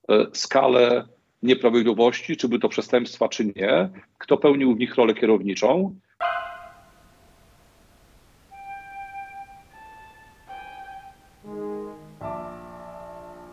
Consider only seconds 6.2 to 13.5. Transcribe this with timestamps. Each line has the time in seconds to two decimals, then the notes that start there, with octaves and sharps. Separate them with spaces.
6.21 E5 F5 G5 C6 D#6 F#6
8.51 G5
9.72 A5
10.47 G5 G#5
11.45 D#3 G#3
12.21 A#1 E5 A5 D6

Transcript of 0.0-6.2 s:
skalę nieprawidłowości, czy by to przestępstwa, czy nie, kto pełnił w nich rolę kierowniczą.